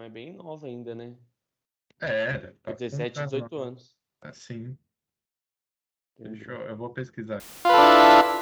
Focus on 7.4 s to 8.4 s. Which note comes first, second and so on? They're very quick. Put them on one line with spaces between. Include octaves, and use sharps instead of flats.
F4 B4 A4 D4 E4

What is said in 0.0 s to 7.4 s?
é bem nova ainda, né? É, tá 17, com 18 anos. Assim, deixa eu, eu vou pesquisar